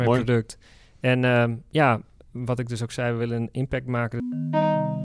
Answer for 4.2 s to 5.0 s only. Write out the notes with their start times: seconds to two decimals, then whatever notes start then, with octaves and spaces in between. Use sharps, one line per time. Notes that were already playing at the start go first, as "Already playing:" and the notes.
Already playing: B3
4.32 D#3
4.53 G3 D#4
4.73 C3